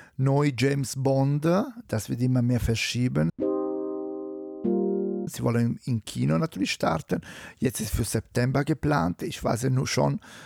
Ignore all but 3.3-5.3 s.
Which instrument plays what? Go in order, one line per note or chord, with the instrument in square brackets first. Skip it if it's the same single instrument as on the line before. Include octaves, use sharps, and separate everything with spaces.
[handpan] C4 D#4 G4 C5 D#5
G3 A#3 F4 A#4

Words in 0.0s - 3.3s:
neue James Bond, das wird immer mehr verschieben.